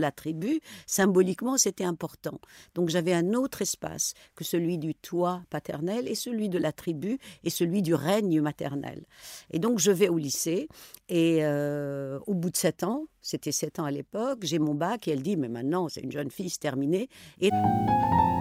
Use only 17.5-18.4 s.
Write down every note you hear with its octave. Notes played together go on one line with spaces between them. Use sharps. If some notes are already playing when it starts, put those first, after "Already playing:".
Already playing: G#2 G#3 F#5
A#1 G5
C4 G#5
A5
F2 A#5
A5